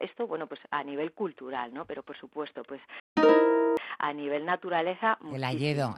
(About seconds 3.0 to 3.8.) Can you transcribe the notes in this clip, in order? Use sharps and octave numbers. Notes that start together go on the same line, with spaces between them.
D#4
A#4
E4